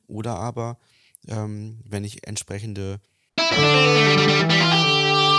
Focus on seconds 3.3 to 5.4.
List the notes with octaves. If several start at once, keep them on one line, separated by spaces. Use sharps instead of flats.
E4
D3 E4
D4
C4
B3
A3
G3
G3
G3
E3
G3
F4
G4
D3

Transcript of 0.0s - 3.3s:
Oder aber, ähm, wenn ich entsprechende